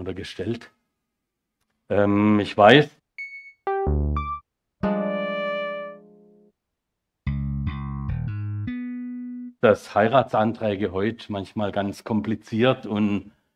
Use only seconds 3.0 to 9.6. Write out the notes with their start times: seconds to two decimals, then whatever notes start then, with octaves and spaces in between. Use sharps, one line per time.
3.18 C#7
3.67 G4
3.87 D2
4.16 D6
4.83 F3 G3 G#3 D4 D5
7.26 C#2
7.66 C#2
8.08 D#1
8.27 G#2
8.67 B3